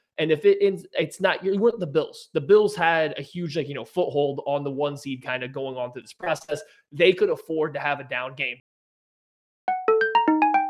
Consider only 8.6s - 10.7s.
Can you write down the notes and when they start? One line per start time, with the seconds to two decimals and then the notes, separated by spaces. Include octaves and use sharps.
9.68 F#5
9.88 A4
10.01 G6
10.15 A#5
10.28 D#4
10.42 G#5
10.54 G5